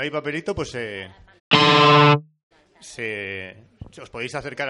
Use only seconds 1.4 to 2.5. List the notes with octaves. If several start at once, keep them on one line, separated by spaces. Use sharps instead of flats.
D3 C6